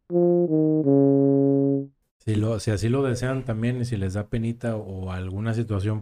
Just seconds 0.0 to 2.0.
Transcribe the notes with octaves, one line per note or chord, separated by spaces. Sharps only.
F3
D#3
C#3